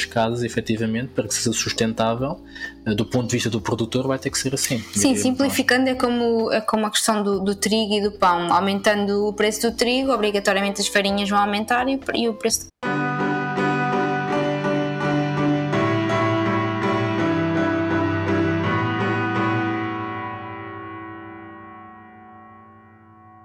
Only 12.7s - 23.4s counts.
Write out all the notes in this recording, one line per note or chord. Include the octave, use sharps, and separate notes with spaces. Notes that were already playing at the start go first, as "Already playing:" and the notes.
D3 G3 B3
D3 G3 B3
D3 G3 B3
D3 G3 B3
D3 G3 D4
D3 G3 D4
D3 G3 D4
D3 G3 D4
A2 G3 E4
A2 G3 E4
A2 G3 E4
A2 G3 E4
G2 E3 G3 E4
G2 E3 G3 E4
G2 E3 G3 E4
G2 E3 G3 E4
A2 G3 B3
A2 G3 B3
A2 G3 B3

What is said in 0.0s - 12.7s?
casas, efetivamente, para que seja sustentável, eh, do ponto de vista do produtor, vai ter que ser assim. Sim, simplificando, é como, é como a questão do, do trigo e do pão, aumentando aumentando o preço do trigo, obrigatoriamente as farinhas vão aumentar e, e o preço do